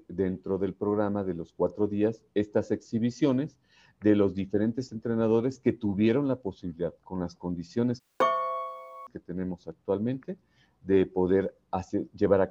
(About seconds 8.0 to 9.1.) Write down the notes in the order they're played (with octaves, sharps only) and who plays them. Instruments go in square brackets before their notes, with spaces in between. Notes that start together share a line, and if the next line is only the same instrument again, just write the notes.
[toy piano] C5 E5 D6 [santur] C#6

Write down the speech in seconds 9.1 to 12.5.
que tenemos actualmente, de poder llevar a